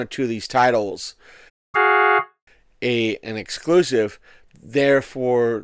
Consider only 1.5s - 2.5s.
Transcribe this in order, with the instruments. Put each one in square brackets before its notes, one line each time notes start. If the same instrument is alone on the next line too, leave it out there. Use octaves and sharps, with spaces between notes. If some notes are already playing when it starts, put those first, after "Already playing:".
[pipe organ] F#4 G#4 F5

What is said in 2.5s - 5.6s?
a an exclusive. Therefore,